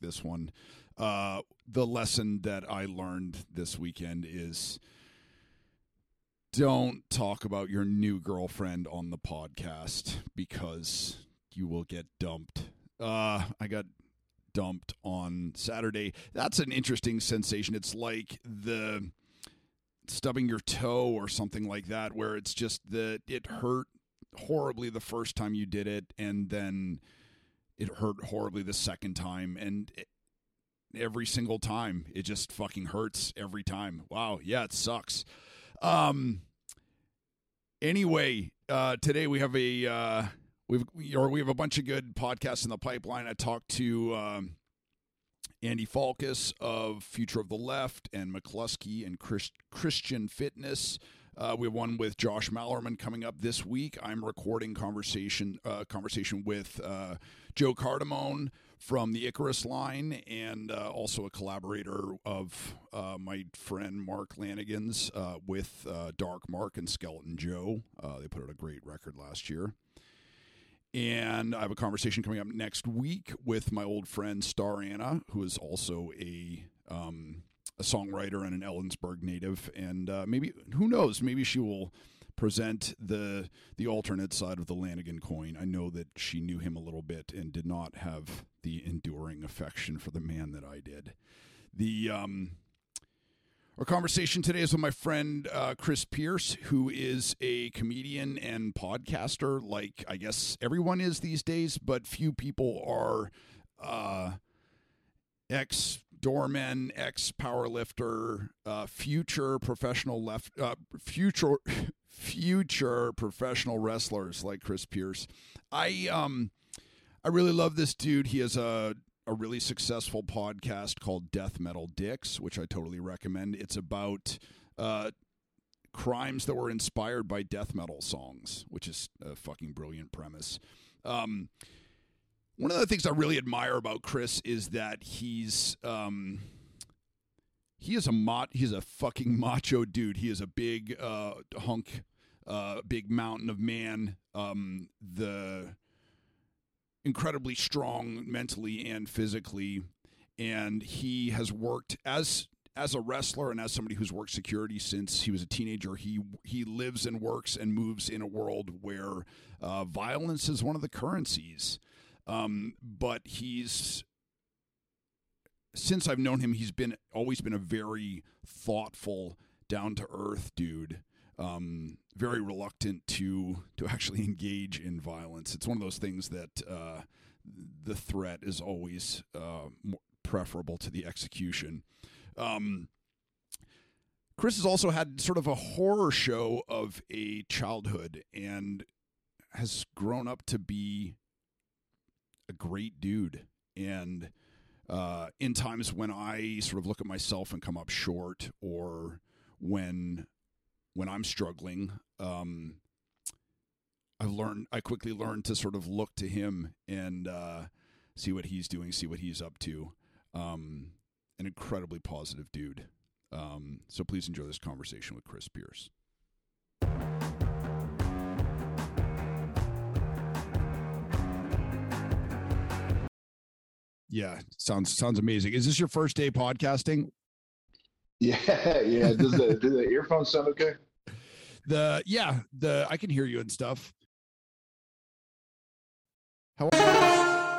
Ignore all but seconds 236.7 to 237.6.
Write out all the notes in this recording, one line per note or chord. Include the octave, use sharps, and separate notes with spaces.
D#4
G#4
F#4
A4
F4